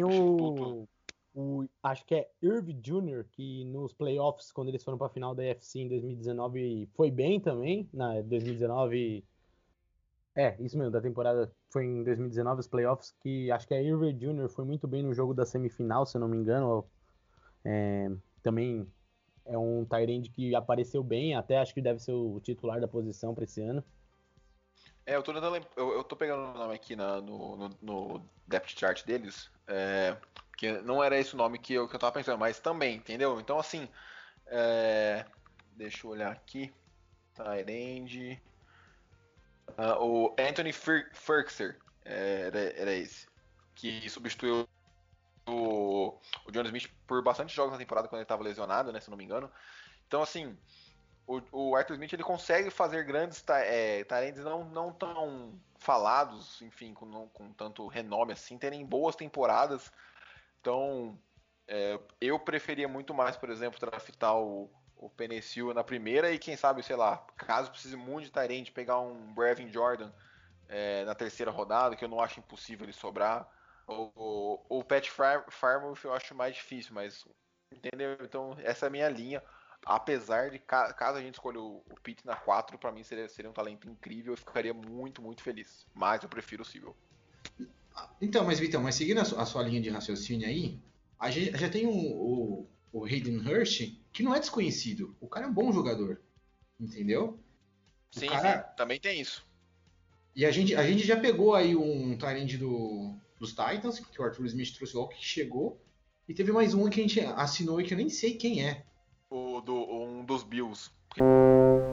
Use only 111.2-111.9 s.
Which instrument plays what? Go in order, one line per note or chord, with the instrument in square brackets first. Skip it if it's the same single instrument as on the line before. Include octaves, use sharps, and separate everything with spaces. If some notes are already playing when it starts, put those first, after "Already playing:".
Already playing: [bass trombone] C3